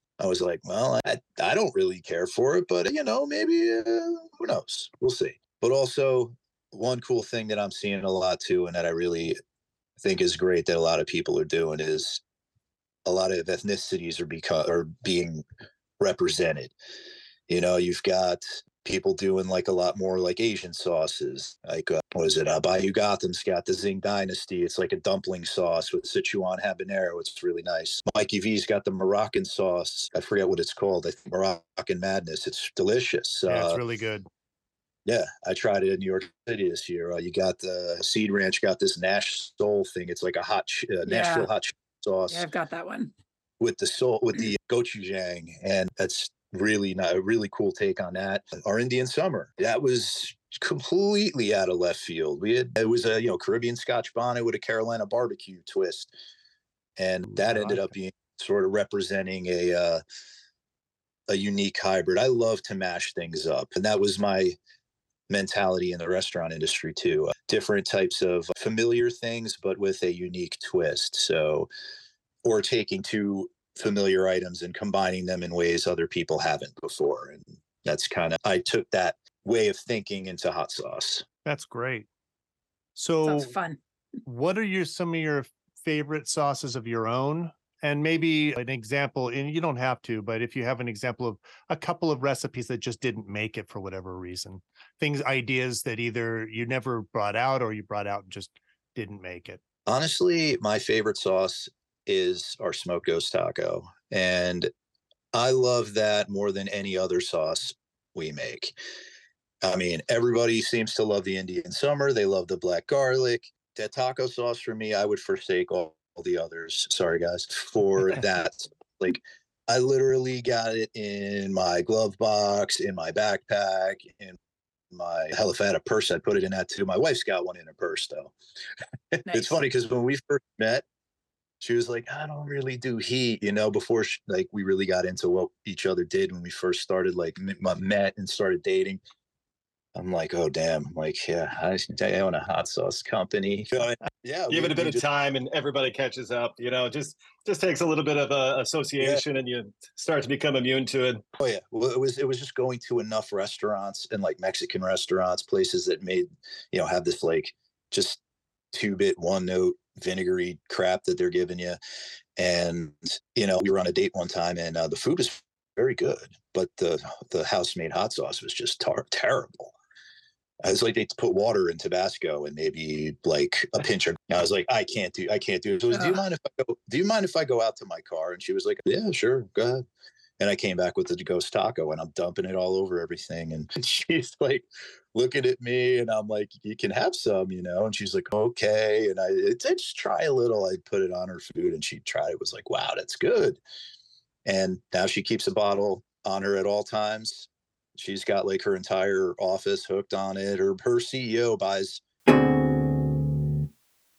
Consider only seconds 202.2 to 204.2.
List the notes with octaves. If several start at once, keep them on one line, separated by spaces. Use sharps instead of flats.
D2 B2 D3 C4 F#4 G#4